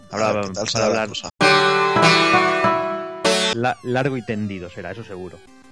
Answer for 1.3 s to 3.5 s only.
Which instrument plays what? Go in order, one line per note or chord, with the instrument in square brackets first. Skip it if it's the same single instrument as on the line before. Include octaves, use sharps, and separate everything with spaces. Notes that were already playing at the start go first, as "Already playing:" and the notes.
[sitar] D3 F#3 [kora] G4
[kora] E4
[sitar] E3 G3 [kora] F#4
[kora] F#4
E4
[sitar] F#3 A3